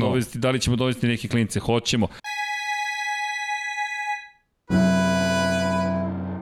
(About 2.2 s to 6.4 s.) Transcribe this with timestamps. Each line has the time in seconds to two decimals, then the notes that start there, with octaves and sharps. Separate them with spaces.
2.24 G#5 B6
4.70 F#2 C3 E3 F#3 E4 B4